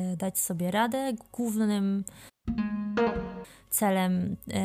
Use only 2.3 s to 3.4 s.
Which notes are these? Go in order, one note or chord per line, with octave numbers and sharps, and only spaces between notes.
A#3
G#3
A#3
G#3
F#3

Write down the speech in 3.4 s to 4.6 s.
celem